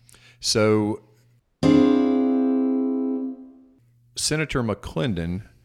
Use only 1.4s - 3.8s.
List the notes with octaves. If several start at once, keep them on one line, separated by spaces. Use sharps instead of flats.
C4 D4 E4 G#4 F5